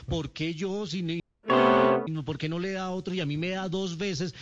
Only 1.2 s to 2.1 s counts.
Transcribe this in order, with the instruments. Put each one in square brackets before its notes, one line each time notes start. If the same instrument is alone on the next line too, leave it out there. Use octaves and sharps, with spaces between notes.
[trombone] C3 [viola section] A3 B3 C#4 [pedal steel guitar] C5 C#5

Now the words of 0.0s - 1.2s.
¿Por qué yo, si,